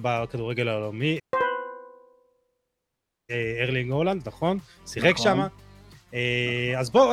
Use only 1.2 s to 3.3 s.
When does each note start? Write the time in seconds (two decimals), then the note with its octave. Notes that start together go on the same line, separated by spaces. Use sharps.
1.33 C5
1.41 B4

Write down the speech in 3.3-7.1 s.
אה, ארלינג הולנד, נכון? שיחק נכון. שם. אז בוא,